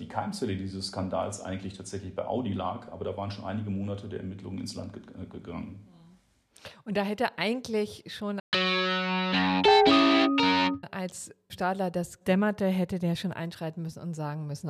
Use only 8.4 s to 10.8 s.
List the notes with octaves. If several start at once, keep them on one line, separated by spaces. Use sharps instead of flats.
F#3
F#2
G#4 A4 G5
C#4 E4 G4 D#6
F#3 A#4